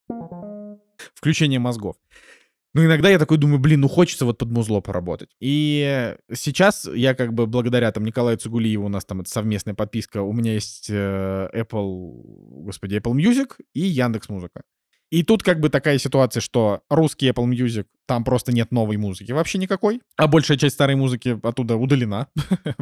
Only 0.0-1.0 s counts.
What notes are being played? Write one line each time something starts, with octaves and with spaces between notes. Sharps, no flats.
A#3
E3
F3
G#3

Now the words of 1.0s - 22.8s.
включения мозгов. Ну, иногда я такой думаю, блин, ну хочется вот под музло поработать. И сейчас я как бы благодаря там Николаю Цугулиеву, у нас там это совместная подписка, у меня есть э, Apple, господи, Apple Music и Яндекс Музыка. И тут как бы такая ситуация, что русский Apple Music, там просто нет новой музыки вообще никакой, а большая часть старой музыки оттуда удалена.